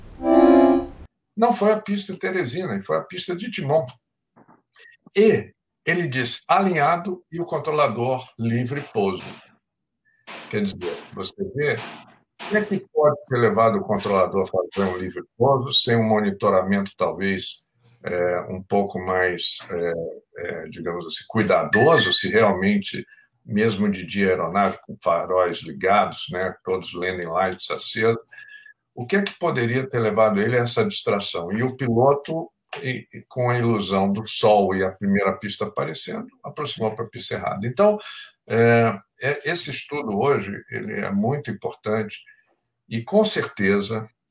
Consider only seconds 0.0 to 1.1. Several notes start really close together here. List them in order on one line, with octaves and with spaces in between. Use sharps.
C4 E4 D5 C#4 F4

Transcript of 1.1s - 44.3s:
não foi a pista Teresina, foi a pista de Timon. E ele diz alinhado e o controlador livre pouso. Quer dizer, você vê como é que pode ter levado o controlador a fazer um livre pouso sem um monitoramento talvez é, um pouco mais, é, é, digamos assim, cuidadoso, se realmente, mesmo de dia aeronave com faróis ligados, né, todos landing lights acesos, o que é que poderia ter levado ele a essa distração? E o piloto, com a ilusão do sol e a primeira pista aparecendo, aproximou para a pista errada. Então, é, é, esse estudo hoje ele é muito importante e, com certeza,